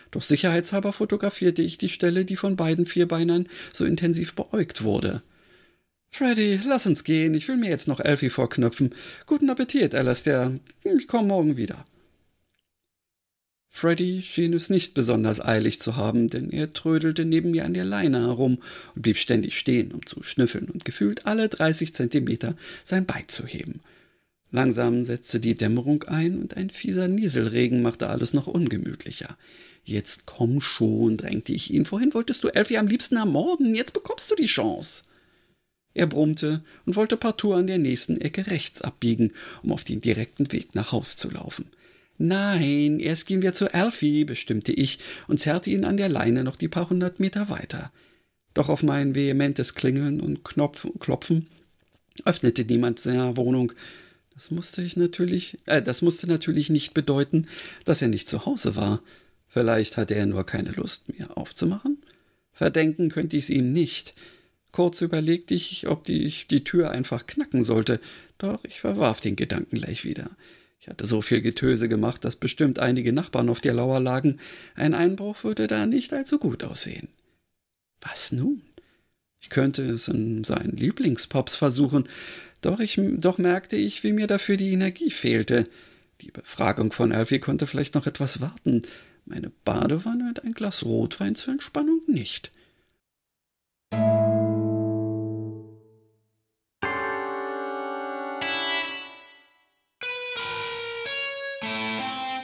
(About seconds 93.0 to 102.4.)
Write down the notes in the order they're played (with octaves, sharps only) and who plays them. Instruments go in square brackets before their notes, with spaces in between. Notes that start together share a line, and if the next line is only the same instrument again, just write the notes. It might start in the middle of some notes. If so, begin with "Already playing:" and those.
[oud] A2 G#3 E4
[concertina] C#4 D4 F#5 [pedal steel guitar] G4 A4 C6
[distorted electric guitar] E4
[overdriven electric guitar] B4
A#4 B5
C#5
A3 E4
C4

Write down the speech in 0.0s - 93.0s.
Doch sicherheitshalber fotografierte ich die Stelle, die von beiden Vierbeinern so intensiv beäugt wurde. Freddy, lass uns gehen. Ich will mir jetzt noch Elfie vorknöpfen. Guten Appetit, Alastair. Ich komme morgen wieder. Freddy schien es nicht besonders eilig zu haben, denn er trödelte neben mir an der Leine herum und blieb ständig stehen, um zu schnüffeln und gefühlt alle 30 Zentimeter sein Bein zu heben. Langsam setzte die Dämmerung ein und ein fieser Nieselregen machte alles noch ungemütlicher. Jetzt komm schon, drängte ich ihn. Vorhin wolltest du Elfie am liebsten ermorden. Jetzt bekommst du die Chance. Er brummte und wollte partout an der nächsten Ecke rechts abbiegen, um auf den direkten Weg nach Haus zu laufen. Nein, erst gehen wir zu Alfie, bestimmte ich und zerrte ihn an der Leine noch die paar hundert Meter weiter. Doch auf mein vehementes Klingeln und Knopf Klopfen öffnete niemand seiner Wohnung. Das musste ich natürlich, äh, das musste natürlich nicht bedeuten, dass er nicht zu Hause war. Vielleicht hatte er nur keine Lust, mir aufzumachen? Verdenken könnte ich es ihm nicht. Kurz überlegte ich, ob ich die Tür einfach knacken sollte, doch ich verwarf den Gedanken gleich wieder. Ich hatte so viel Getöse gemacht, dass bestimmt einige Nachbarn auf der Lauer lagen. Ein Einbruch würde da nicht allzu gut aussehen. Was nun? Ich könnte es in seinen Lieblingspops versuchen, doch, ich, doch merkte ich, wie mir dafür die Energie fehlte. Die Befragung von Alfie konnte vielleicht noch etwas warten. Meine Badewanne und ein Glas Rotwein zur Entspannung nicht.